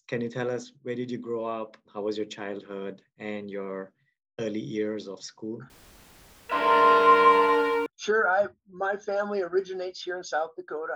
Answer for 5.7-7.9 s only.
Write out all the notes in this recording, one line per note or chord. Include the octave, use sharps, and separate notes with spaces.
D4 A#4 B4 E5 C6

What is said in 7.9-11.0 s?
Sure. I my family originates here in South Dakota.